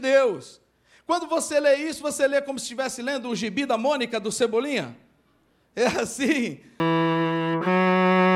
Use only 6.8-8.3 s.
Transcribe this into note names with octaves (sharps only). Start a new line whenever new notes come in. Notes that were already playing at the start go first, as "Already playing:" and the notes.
Already playing: E3
F#3